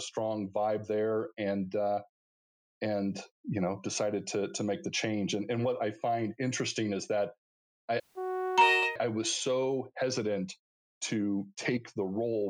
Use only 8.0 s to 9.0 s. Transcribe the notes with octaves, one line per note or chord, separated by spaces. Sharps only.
F#4
A#4 D#5 A#5 E7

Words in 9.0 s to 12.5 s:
I was so hesitant to take the role